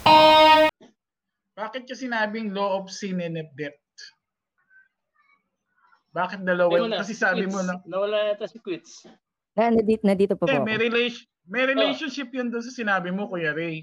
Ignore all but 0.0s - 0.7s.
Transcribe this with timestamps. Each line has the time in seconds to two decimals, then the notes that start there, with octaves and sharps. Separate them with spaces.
0.07 D#4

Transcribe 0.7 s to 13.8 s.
Bakit yung sinabing law of sin and of death? Bakit dalawa? Na, Kasi sabi mo quits. na, Nawala yata si Quits. Na, nandito, nandito pa po eh, ako. may, relation, may relationship yun doon sa sinabi mo, Kuya Ray.